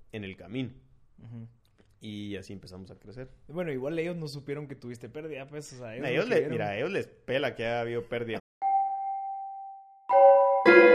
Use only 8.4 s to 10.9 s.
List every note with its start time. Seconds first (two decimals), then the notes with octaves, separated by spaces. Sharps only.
8.62 G5
10.09 C#5 G5 B5
10.66 F4 B4 G#6 C7 D#7